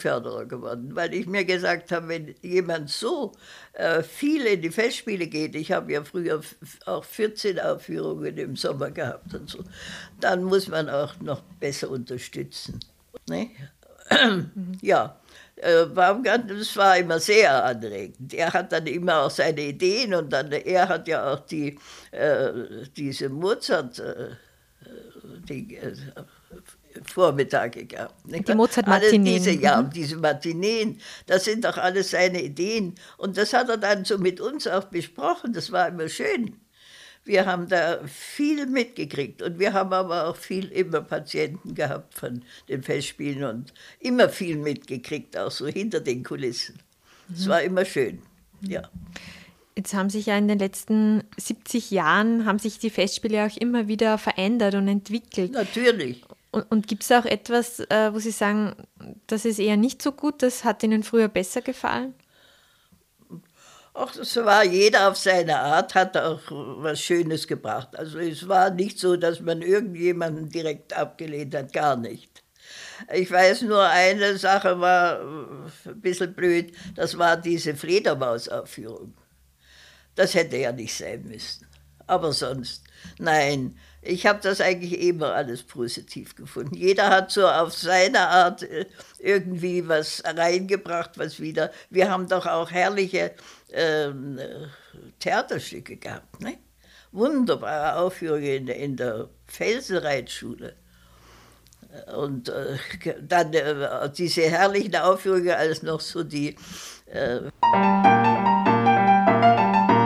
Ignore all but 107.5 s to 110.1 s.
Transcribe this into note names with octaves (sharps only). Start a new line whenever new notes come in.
A#5
G3
A5
A#2 G5
A5
G3
A#5
A#2 A5
G5
G3
G5
A#2 E5
F5
G3 A5
A5
A#2 A#5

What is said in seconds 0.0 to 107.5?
Förderer geworden, weil ich mir gesagt habe, wenn jemand so äh, viel in die Festspiele geht, ich habe ja früher auch 14 Aufführungen im Sommer gehabt und so, dann muss man auch noch besser unterstützen. Ne? ja, äh, Baumgartner, das war immer sehr anregend. Er hat dann immer auch seine Ideen und dann, er hat ja auch die, äh, diese Mozart, äh, die, äh, Vormittage gehabt. Die? Mozart-Matineen. Alle Diese, ja, Mhm. diese Matineen, das sind doch alles seine Ideen. Und das hat er dann so mit uns auch besprochen. Das war immer schön. Wir haben da viel mitgekriegt und wir haben aber auch viel immer Patienten gehabt von den Festspielen und immer viel mitgekriegt, auch so hinter den Kulissen. Es war immer schön, ja. Jetzt haben sich ja in den letzten 70 Jahren, haben sich die Festspiele auch immer wieder verändert und entwickelt. Natürlich. Und, und gibt es auch etwas, äh, wo Sie sagen, das ist eher nicht so gut, das hat Ihnen früher besser gefallen? Ach, das war jeder auf seine Art, hat auch was Schönes gebracht. Also es war nicht so, dass man irgendjemanden direkt abgelehnt hat, gar nicht. Ich weiß nur, eine Sache war ein bisschen blöd, das war diese Fledermausaufführung. Das hätte ja nicht sein müssen. Aber sonst, nein, ich habe das eigentlich immer alles positiv gefunden. Jeder hat so auf seine Art äh, irgendwie was reingebracht, was wieder. Wir haben doch auch herrliche ähm, Theaterstücke gehabt, ne? Wunderbare Aufführungen in, in der Felsenreitschule. Und äh, dann äh, diese herrlichen Aufführungen, als noch so die äh,